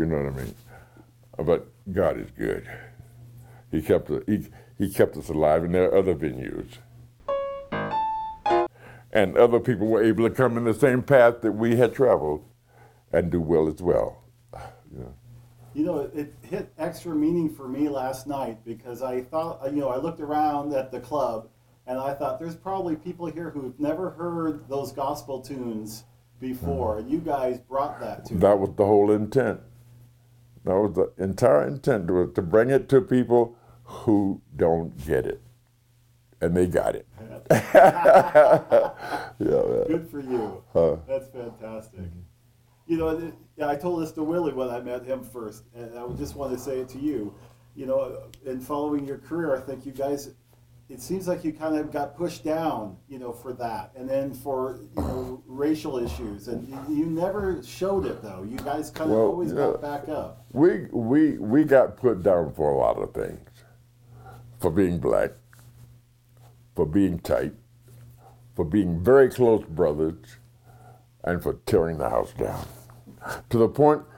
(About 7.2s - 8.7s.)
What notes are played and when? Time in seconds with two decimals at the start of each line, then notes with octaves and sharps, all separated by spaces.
7.28 C#5
7.72 G#1
7.91 A5
8.46 F4 B4 D#5 G#5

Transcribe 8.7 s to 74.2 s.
and other people were able to come in the same path that we had traveled, and do well as well. You know. You know, it hit extra meaning for me last night because I thought, you know, I looked around at the club and I thought there's probably people here who've never heard those gospel tunes before. And you guys brought that to That was the whole intent. That was the entire intent was to bring it to people who don't get it, and they got it. yeah, man. Good for you. Huh. That's fantastic. You know, I told this to Willie when I met him first, and I just want to say it to you. You know, in following your career, I think you guys, it seems like you kind of got pushed down, you know, for that, and then for you know racial issues, and you, you never showed it though. You guys kind of Well, always yeah. got back up. We we we got put down for a lot of things, for being black, for being tight, for being very close brothers, and for tearing the house down, to the point